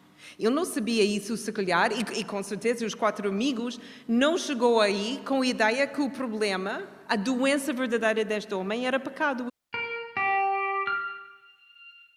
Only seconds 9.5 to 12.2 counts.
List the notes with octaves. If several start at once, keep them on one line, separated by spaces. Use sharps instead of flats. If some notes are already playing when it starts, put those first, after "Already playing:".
A#4
G4
F6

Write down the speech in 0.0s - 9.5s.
Eu não sabia isso, se calhar, e, e, com certeza os quatro amigos não chegou aí com a ideia que o problema, a doença verdadeira deste homem era pecado.